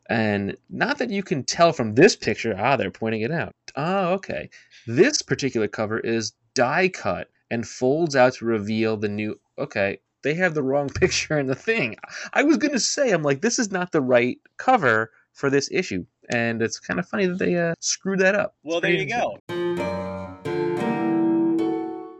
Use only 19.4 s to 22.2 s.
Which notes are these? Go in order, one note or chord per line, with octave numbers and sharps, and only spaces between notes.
F3
F#2 D5
D3 F3
D3 E3 G3 A#3
F#4 A4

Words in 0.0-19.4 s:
And not that you can tell from this picture, ah, they're pointing it out. Oh, okay. This particular cover is die cut and folds out to reveal the new okay. They have the wrong picture in the thing. I was gonna say, I'm like, this is not the right cover for this issue. And it's kind of funny that they uh, screwed that up. Well, there you go.